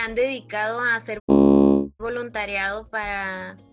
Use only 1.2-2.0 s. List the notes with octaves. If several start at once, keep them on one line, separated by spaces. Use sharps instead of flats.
C#2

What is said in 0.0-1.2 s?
han dedicado a hacer